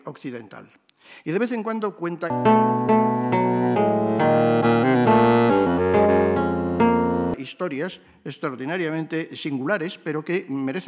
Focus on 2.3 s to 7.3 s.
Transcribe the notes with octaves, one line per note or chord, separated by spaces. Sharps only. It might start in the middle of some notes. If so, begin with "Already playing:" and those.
Already playing: B2 D4
A3
A3
F#3
A2 G#3
A#2 D#3
A#2 C#4
C3
B2
A#2 A3
G2 C#4
F2
F#2
G#3
F#2
F2 C#4
A#3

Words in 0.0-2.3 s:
occidental. Y de vez en cuando cuenta